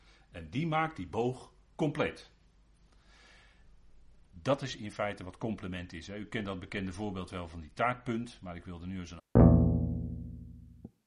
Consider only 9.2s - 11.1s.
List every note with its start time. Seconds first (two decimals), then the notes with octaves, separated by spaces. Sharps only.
9.35 A#1 E2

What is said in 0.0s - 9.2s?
En die maakt die boog compleet. Dat is in feite wat complement is. U kent dat bekende voorbeeld wel van die taartpunt, maar ik wilde nu eens een